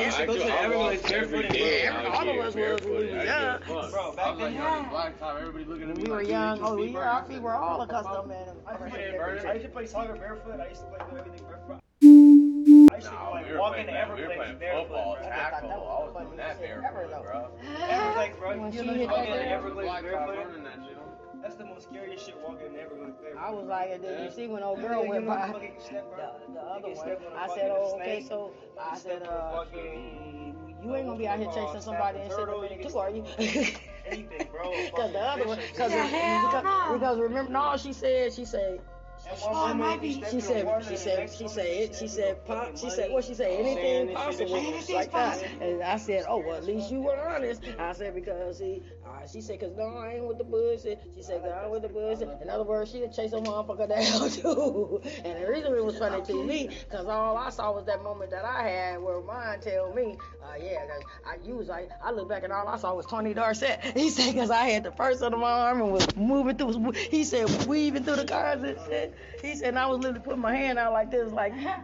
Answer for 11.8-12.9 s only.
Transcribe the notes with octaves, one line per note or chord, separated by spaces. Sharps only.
D4
D4